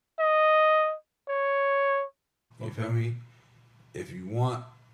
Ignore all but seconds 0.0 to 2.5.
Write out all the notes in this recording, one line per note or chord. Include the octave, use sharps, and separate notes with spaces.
D#5
C#5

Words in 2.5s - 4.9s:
You Okay. feel me? If you want,